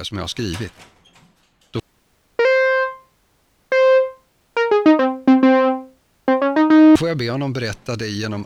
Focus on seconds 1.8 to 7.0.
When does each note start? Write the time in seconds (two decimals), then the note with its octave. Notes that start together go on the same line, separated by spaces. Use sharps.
2.39 A#4
2.45 C5
3.72 C5
4.57 A#4
4.71 G#4
4.86 D#4
4.99 C4
5.28 C4
5.43 C4
6.28 C4
6.42 C#4
6.56 D#4
6.70 D#4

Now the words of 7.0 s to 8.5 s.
får jag be honom berätta det genom